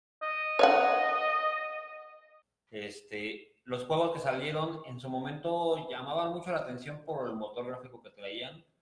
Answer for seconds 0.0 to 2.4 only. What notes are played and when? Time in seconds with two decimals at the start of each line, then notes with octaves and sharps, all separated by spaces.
0.22 D#5
0.59 C#5 F5 F#5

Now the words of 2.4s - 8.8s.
Este, los juegos que salieron en su momento llamaban mucho la atención por el motor gráfico que traían.